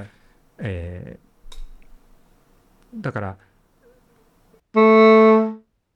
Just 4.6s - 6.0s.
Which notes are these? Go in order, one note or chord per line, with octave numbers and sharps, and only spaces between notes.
A3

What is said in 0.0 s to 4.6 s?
はいえーだから